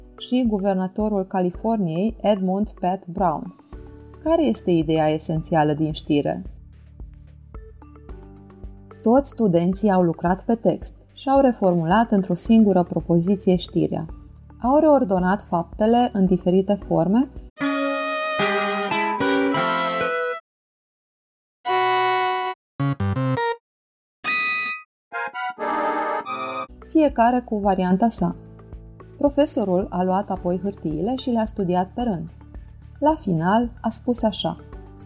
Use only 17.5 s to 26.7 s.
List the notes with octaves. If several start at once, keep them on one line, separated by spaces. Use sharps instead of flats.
C#4 D#5
G3 G4
G#3 E4 A5
C#4 G4 A#4 B4
F3 A3 C4 E5 B5 F6
B4
F#4 B5
C#3
G2
C3
A#4
D#6 B6
A#4 C5 F5 G#5
F#5 B5 F6
G3 A#3 D4 D#4 G#4 A4
A2 C3 C4 D6 D#6